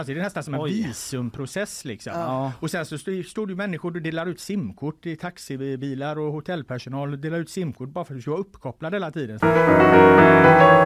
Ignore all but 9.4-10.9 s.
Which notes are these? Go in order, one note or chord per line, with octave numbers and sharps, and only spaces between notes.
E3 A#4
B4
F#2 D#4
F#4
F#2 A#4
E3
D#3 B4
C#5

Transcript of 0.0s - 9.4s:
Så det är nästan som en Oj. visumprocess. Liksom. Ja. Och sen så stod, det människor och delar ut simkort i taxibilar och hotellpersonal delar ut simkort bara för att du ska vara uppkopplad hela tiden